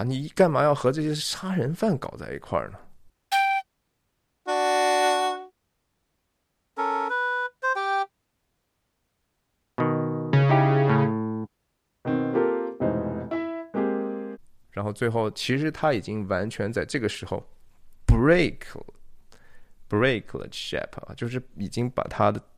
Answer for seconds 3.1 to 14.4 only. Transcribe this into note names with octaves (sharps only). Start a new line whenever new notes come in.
G5
D4 F#4
C#4 A4 A#4
B4
C5
G4 G5
B2 D#3
C#3
D#4 E4 G4
A2
B2 D#3 C4
A#3 C4 F4 G4 A4 A#4
F1 G#2 B2 E3 D#4 C5
E4 E5
G#3 A#3 C4 G4 G#4